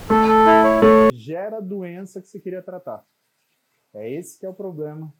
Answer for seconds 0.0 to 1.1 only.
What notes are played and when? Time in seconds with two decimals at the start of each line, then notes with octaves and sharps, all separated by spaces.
0.10 A3 A4
0.28 A4
0.46 E4
0.64 C#5
0.82 A3 C#5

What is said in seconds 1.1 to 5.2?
gera a doença que você queria tratar. É esse que é o problema